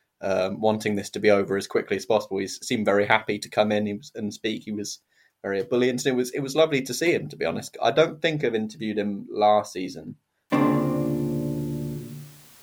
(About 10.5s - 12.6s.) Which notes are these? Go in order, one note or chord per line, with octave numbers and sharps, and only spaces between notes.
D2 A#2 C#3 C4 D4